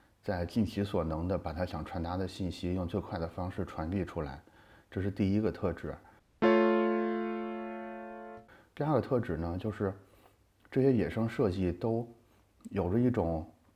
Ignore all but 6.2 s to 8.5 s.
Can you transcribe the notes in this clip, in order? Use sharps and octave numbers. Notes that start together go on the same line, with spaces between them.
A3 F4 C#5 F5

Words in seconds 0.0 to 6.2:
在尽其所能的把它想传达的信息用最快的方式传递出来，这是第一个特质。